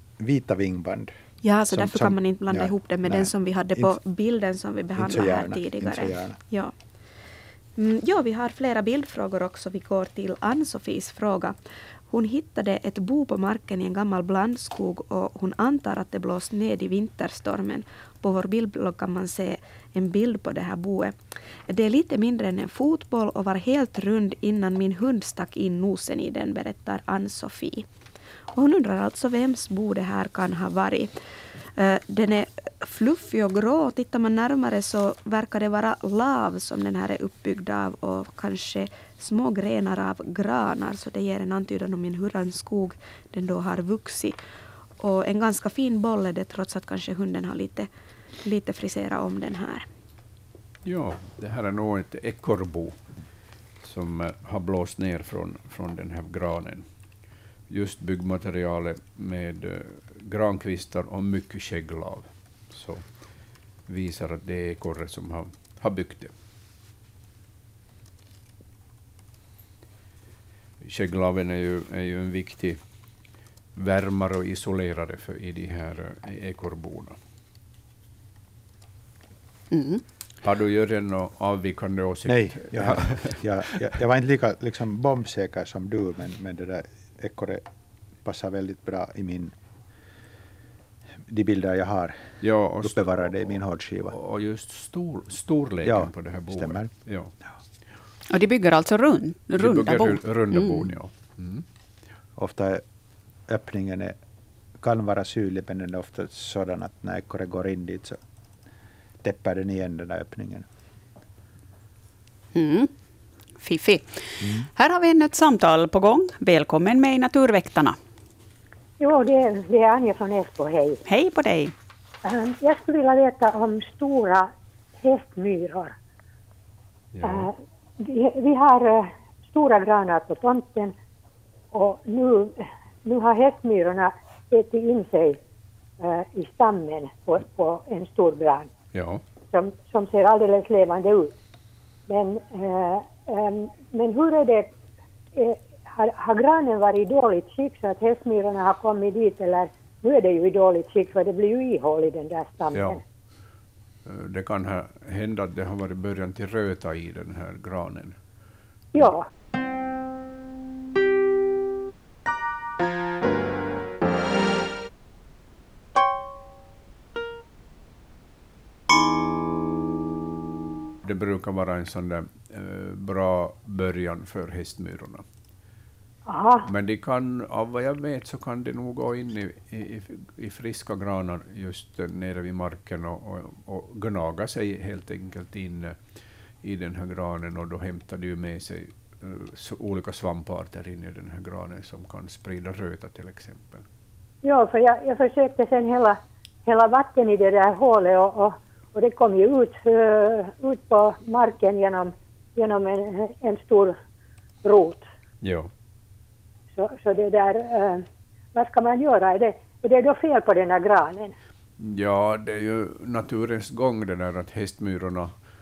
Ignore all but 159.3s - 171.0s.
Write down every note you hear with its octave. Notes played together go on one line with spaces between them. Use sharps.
C4
G4
A#5 D6 F#6 A#6
F3 F4 A#5 G#6
G1 D2 F#3 A#4 B4
A#1 F2 G3 A4 A#4 F6
C#5 G5 C6 C#6
A#4
E2 D#4 G#5 B5 C6 D6 C#7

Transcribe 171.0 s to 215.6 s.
Det brukar vara en sån där eh, bra början för hästmyrorna. Aha. Men de kan, av vad jag vet så kan de nog gå in i, i, i friska granar just nere vid marken och, och, och gnaga sig helt enkelt in i den här granen och då hämtar de ju med sig uh, olika svamparter in i den här granen som kan sprida röta till exempel. Ja, för jag, jag försökte sen hela, hela vatten i det där hålet och, och, och det kom ju ut, uh, ut på marken genom, genom en, en stor rot. Ja. Så, så det där, uh, vad ska man göra? Är det, är det då fel på den här granen? Ja, det är ju naturens gång det där att hästmyrorna